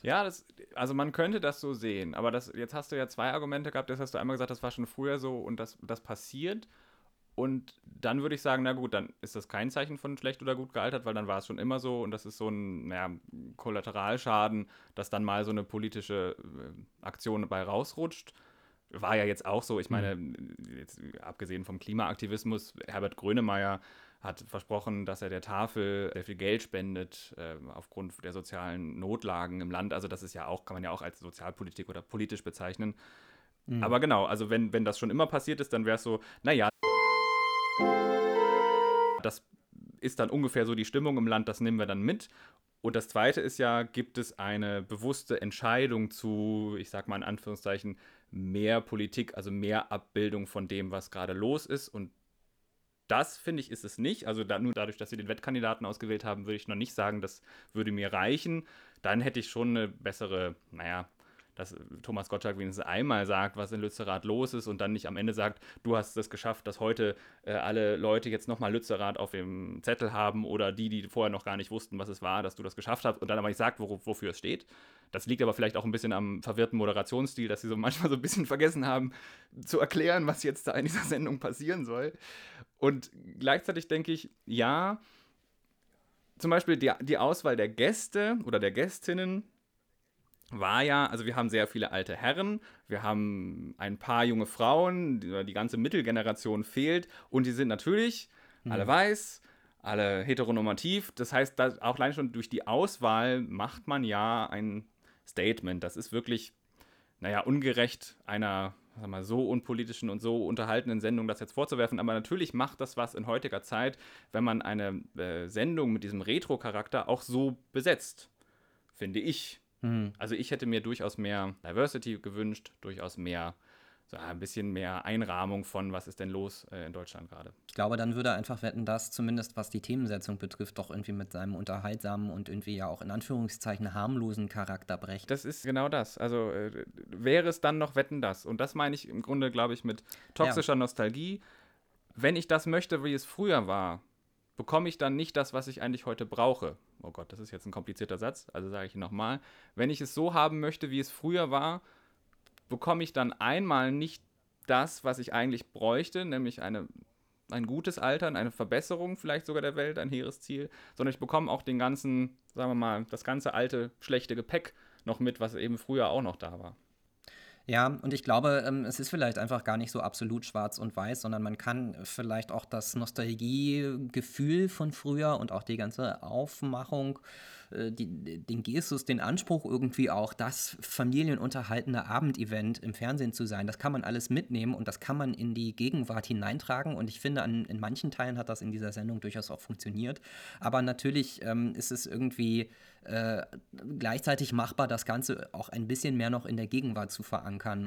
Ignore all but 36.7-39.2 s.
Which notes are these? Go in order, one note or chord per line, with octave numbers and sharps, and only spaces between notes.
A4 B4 C6
G#3 C4 F4 A4 C5
A#4 B5